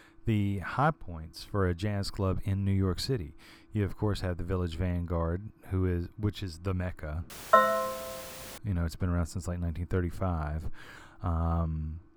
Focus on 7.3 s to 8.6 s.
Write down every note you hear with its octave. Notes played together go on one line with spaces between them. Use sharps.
C5 E5 C6 E6